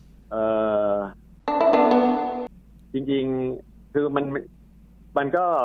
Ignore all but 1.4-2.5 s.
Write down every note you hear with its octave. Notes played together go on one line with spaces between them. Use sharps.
D4
E4
B3 D4
B3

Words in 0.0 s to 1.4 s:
เออ